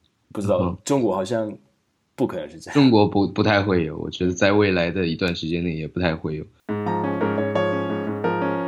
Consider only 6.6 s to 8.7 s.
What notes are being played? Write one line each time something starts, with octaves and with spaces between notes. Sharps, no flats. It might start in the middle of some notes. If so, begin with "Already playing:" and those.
G#2
F3 A#5
C#4 G#5
G#2 A#4
G#2 C#5
F3 C#5
C#4
G#2
G#2
F3 A#4
C#4